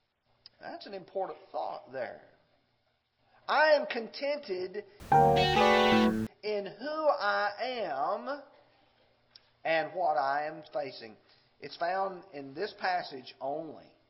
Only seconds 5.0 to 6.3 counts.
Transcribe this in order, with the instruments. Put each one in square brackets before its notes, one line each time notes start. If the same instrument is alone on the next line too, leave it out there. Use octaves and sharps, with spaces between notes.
[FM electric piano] D2 A#4 [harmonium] F#3 A#3 [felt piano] G5
[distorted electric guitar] F#4
[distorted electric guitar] A3 [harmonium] F#4 B4 [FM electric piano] G#4 D5
[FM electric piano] A2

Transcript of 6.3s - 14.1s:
in who I am and what I am facing. It's found in this passage only